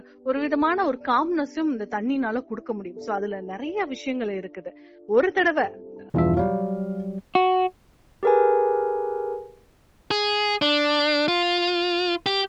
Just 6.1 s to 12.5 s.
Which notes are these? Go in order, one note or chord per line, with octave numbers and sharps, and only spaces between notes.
E2 G2 B2 E3 F3 E5
F#3 G3 F5
F#4
G4 G#4 A#4 B4 G#5
G#4
D4
F4
G4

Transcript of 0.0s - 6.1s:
ஒரு விதமான ஒரு காம்னஸும் இந்த தண்ணினால கொடுக்க முடியும். சோ அதுல நிறைய விஷயங்கள் இருக்குது. ஒரு தடவை